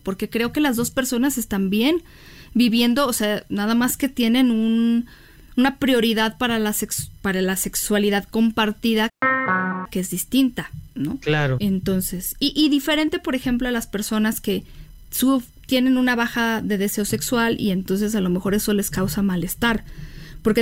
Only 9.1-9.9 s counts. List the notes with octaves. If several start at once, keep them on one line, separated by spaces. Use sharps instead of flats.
C4
F#3